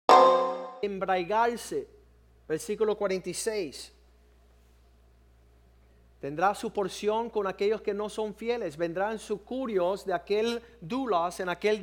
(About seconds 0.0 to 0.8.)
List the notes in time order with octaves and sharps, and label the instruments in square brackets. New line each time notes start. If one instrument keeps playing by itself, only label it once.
[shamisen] F#3 C4 C5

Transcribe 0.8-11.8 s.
embraigarse. Versículo 46. Tendrá su porción con aquellos que no son fieles. Vendrán sus curios de aquel dulas en aquel